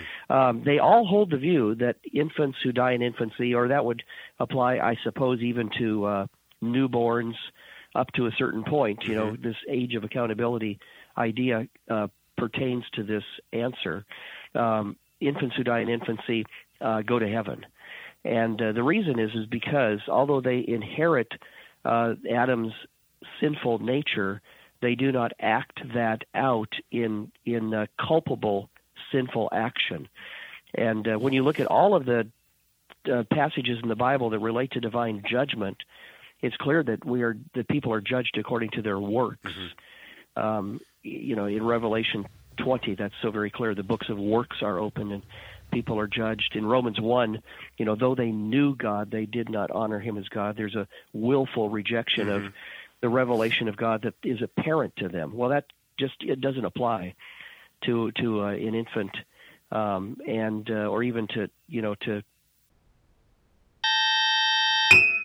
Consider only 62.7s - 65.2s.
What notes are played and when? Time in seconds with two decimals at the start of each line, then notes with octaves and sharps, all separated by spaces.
63.84 A5 G6 A#6
64.91 D#7 E7